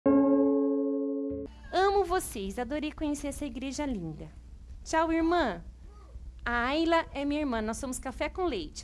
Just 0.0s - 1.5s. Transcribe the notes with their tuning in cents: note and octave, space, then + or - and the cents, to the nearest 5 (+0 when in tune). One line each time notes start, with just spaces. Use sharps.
C#4 +0 A4 -35 C#5 -45